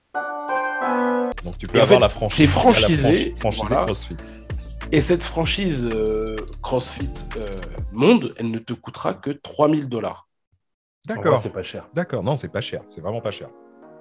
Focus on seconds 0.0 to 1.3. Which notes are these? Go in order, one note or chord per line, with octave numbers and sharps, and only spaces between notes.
D4 F#5
C5 G5
B3 E5 G#5